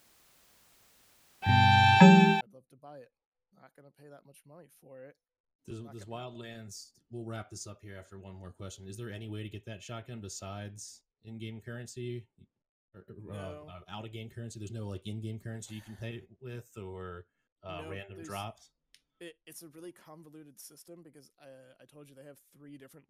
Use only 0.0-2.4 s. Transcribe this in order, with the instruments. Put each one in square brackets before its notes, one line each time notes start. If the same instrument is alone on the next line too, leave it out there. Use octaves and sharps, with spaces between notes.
[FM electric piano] G2 B2 [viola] G5 A5
[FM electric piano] E3 G#3 G4 [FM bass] F#3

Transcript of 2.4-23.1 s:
I'd love to buy it. Not going to pay that much money for it. Does, Wildlands? We'll wrap this up here after one more question. Is there any way to get that shotgun besides in-game currency or, No. uh, out of game currency? There's no like in-game currency you can pay with or uh, No, random drops. it, it's a really convoluted system because I, I told you they have three different